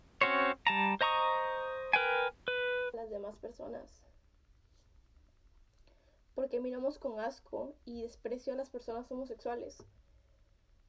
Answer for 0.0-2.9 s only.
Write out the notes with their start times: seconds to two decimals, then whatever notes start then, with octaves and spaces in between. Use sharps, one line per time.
0.21 C4 C#4 F#4 C5 C#5
0.67 G3 A5 A#5
1.01 C5 D#5 A#5 C#6 D#6
1.93 A#4 B4 G5 G#5
2.48 B4